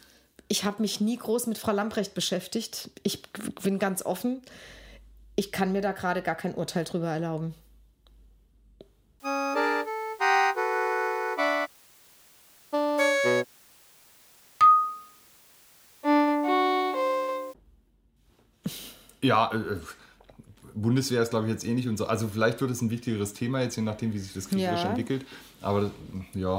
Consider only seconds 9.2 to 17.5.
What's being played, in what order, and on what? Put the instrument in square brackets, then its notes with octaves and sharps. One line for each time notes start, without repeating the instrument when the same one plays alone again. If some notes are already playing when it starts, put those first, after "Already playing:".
[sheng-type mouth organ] C#4 D#6
D4 G#4 A#4 D5 A5
A4
G4 F#5 G5 A#5 C6 D#6
F#4 A4 B4
D4 E5 F#5 B5 C#6 D6
[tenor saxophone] D4
[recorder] C#5
[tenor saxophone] B2
[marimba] D#6
[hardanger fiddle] D4
F#4
C5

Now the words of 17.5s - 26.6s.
Ja, äh, Bundeswehr ist, glaube ich, jetzt eh nicht unser. Also, vielleicht wird es ein wichtigeres Thema jetzt, je nachdem, wie sich das kriegerisch Ja. entwickelt. Aber ja.